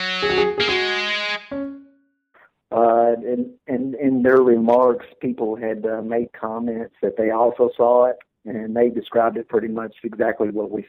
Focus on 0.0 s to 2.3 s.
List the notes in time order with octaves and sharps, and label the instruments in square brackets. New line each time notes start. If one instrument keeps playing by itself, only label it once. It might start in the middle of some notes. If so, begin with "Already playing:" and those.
Already playing: [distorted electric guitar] F#3
[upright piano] G#4
F#4
G#4
[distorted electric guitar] A#3 [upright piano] G#4
[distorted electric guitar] G#3 [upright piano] F#4
[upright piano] C#4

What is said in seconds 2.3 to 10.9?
Uh, and, and in their remarks, people had uh, made comments that they also saw it, and they described it pretty much exactly what we